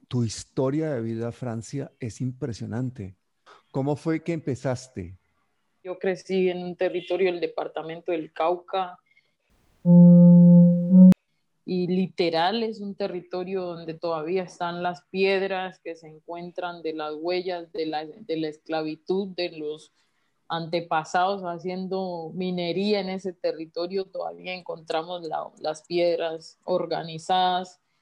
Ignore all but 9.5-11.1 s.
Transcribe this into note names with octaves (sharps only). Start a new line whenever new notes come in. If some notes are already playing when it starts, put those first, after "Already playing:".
F3
F#3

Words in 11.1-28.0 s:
y literal es un territorio donde todavía están las piedras que se encuentran de las huellas de la, de la esclavitud de los antepasados haciendo minería en ese territorio, todavía encontramos las piedras organizadas